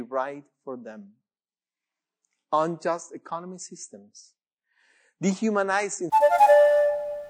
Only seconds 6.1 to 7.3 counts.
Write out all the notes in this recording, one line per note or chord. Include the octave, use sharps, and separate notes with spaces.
A5
D5
F5
G#5
D5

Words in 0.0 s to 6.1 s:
right for them. Unjust economy systems, dehumanizing